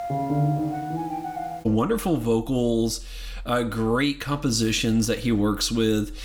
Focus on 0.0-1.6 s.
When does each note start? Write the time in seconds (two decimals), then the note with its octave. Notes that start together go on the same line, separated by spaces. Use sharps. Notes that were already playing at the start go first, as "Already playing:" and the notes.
Already playing: F5
0.10 C#3
0.30 D3
0.44 D#3
0.57 D#3
0.71 F#5
0.90 E3
0.96 G#5
1.09 G5
1.23 F#5
1.36 F5